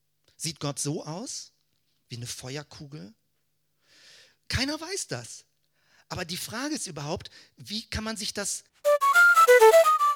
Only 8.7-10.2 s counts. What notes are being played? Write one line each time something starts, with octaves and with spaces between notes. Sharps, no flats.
D5
C#6
F6
E6
B4
A4
E5
D#6
D6